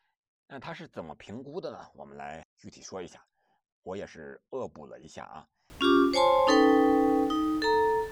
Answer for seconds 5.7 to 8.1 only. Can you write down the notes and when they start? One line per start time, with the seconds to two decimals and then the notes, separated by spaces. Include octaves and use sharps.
5.81 C#4 F4 G4 D6
6.14 C5 C#5 G#5 A5 C6
6.47 C#4 D#4 A4 B4 G5
7.30 D#4
7.62 A4 A#5